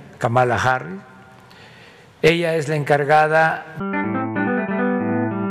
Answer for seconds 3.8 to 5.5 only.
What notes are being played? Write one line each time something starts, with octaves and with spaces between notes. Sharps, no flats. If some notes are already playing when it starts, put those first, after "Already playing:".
Already playing: G3
D4
A2
C4
G3 D4
B3
A3
G3 A3
B3
A2
G3